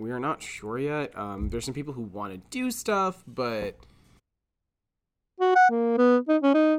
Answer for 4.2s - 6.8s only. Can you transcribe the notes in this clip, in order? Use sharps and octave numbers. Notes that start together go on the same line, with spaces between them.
F#4
F#5
A#3
B3
D#4
C#4
D#4